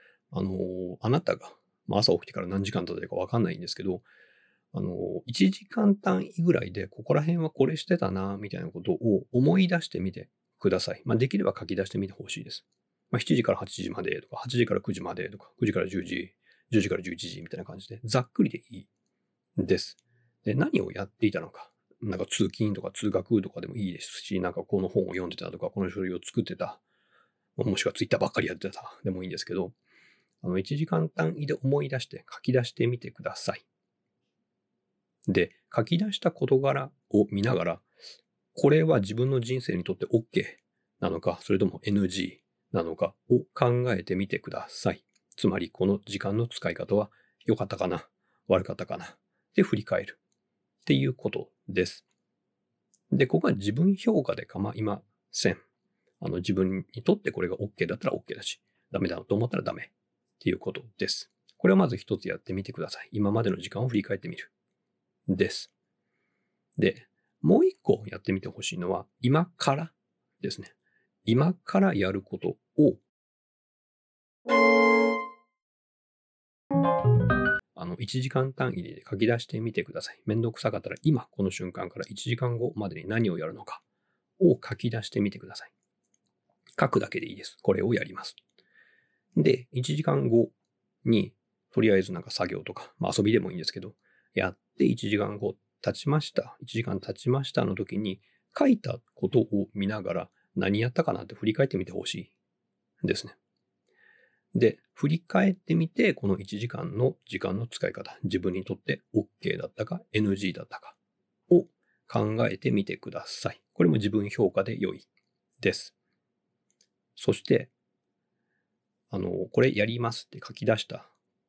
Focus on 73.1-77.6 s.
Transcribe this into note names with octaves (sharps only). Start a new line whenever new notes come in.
A#3 C#4 A4 C6
E3 C#4
C5 D5 F5 G#5 C6
B2 G#4
A#1 B4
C2 B3 G4 D#5 D#6 G6
F#6